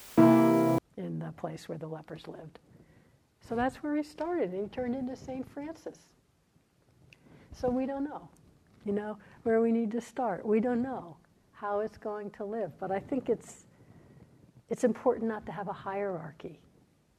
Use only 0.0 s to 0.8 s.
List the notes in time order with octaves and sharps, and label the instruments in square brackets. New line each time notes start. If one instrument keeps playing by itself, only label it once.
[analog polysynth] C3 E3 A#3 [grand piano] E4